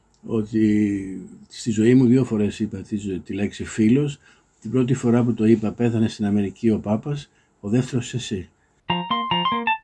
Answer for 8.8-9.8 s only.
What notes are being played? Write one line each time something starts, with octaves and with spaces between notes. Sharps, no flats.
F3 A#5
A#3 C6
F3 A#5
C6
A#3
A5